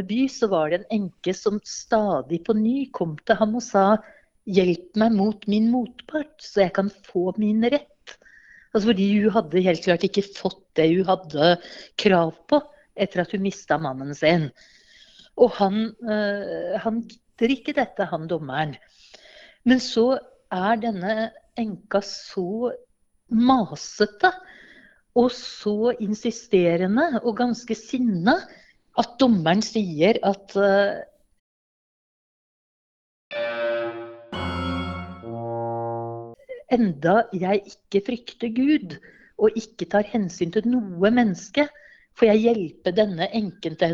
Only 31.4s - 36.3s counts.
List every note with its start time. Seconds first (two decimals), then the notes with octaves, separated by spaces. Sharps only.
33.32 F4 D5
34.33 F2 F#3 C4 F5 C#6 F#6 F#7
35.24 A#2